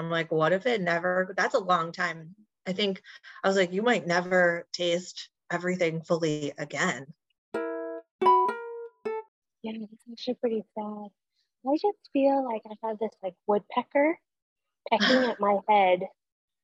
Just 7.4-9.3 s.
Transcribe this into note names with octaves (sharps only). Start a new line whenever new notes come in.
E4 A#4
F#4 B5
A#4
A4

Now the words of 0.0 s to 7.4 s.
I'm like, what if it never, that's a long time. I think I was like, you might never taste everything fully again.